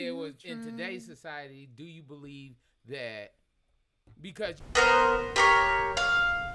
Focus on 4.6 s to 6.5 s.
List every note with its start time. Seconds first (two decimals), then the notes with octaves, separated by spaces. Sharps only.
4.75 B3 A#4 C5
5.36 G4 A#4 C#5
5.97 F5